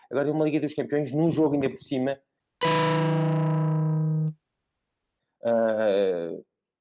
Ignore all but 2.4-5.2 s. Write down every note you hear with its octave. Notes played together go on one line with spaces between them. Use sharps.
D#3 B4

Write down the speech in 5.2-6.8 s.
uh,